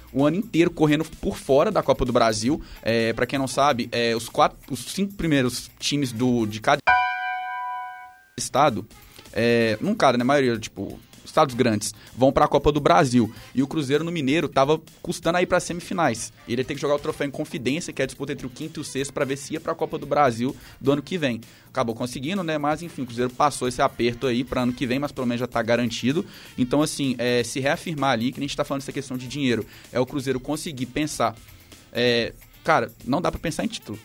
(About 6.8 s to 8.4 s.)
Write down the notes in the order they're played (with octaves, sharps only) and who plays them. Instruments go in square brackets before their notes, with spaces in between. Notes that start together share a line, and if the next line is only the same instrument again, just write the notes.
[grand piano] F#5 B5 F#6 G6 D7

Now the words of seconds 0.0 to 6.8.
o ano inteiro correndo por fora da Copa do Brasil. É, para quem não sabe, é, os, quatro, os cinco primeiros times do, de cada